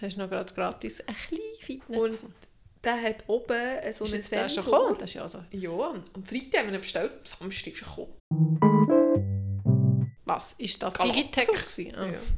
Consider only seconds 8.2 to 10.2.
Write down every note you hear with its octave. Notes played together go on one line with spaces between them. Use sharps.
D#3 E3
D#3 G#3 A3 B5
D4 E4 C5
G2
A2 C3 G3